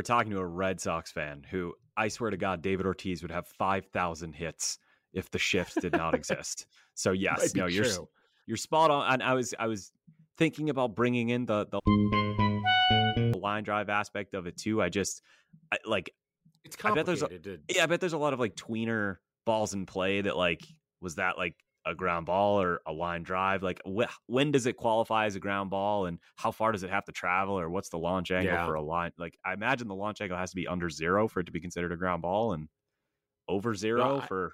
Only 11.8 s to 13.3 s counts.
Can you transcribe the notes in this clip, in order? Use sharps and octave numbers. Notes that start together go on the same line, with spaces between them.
G#2 C6
G#2 C6
G#2 B5
F#5
A2
A#2